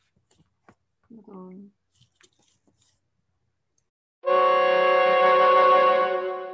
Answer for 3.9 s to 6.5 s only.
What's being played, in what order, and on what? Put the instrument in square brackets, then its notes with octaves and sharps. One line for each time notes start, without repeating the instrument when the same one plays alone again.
[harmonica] F#4 C5 C#5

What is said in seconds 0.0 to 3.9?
どん。